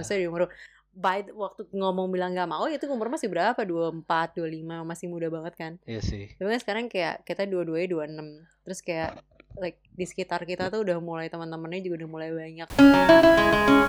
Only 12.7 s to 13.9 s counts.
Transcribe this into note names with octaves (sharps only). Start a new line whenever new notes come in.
C#4
F#3
E4
E4
G#3
G#3
C#4